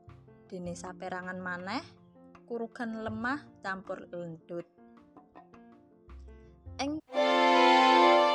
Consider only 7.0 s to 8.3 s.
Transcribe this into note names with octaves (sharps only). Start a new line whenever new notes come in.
C4 F4 A4 D5
B4
D5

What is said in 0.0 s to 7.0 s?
dene saperangan maneh kurugan lemah campur lendut ing